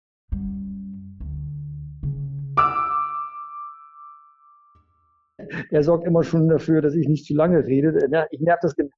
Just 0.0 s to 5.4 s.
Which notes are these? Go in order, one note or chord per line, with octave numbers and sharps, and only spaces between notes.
F#2 G3
D2
C#3
D6 E6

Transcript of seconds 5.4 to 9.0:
er sorgt immer schon dafür, dass ich nicht zu lange rede. Ich nerv das